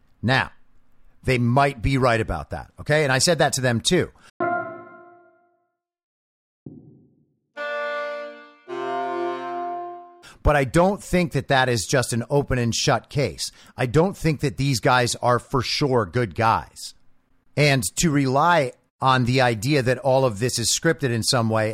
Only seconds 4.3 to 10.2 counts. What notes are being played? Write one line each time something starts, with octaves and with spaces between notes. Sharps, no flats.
F4 E5 F5
A#3 D4
C3 F4